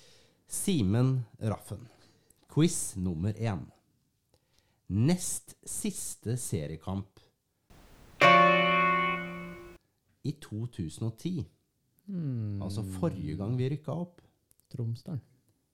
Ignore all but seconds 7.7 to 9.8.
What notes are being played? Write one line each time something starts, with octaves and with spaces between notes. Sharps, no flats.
F3 C4 F#4 C#5 D5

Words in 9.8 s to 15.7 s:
i 2010. Altså forrige gang vi rykka opp. Tromsdalen.